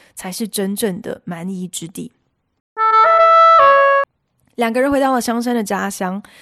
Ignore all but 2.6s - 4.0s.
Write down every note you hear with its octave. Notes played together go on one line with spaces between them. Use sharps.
A4
A4
E5
E5
C#5